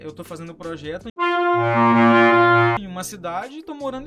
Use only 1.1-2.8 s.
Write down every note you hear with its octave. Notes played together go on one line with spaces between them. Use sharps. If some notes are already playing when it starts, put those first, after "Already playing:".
F4
F4
A#2
A#3
A#2
F4
F4
A#2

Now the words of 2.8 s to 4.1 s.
em uma cidade e estou morando